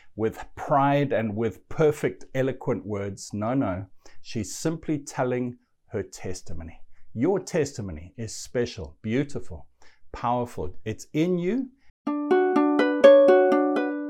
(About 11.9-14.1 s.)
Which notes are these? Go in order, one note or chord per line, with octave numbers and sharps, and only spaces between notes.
D4
F#4
D4
B4
D4 C#5
F#4
D4
B4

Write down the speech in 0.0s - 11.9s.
with pride and with perfect, eloquent words. No, no. She's simply telling her testimony. Your testimony is special, beautiful, powerful. It's in you,